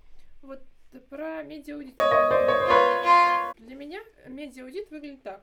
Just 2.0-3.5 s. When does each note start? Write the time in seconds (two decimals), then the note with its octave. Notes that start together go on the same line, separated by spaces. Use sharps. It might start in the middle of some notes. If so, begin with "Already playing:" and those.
Already playing: C#5 D#5
2.11 C#5 D#5
2.31 C5 D5
2.48 C#5
2.60 C5
2.66 F4 B4 C#5
3.03 F4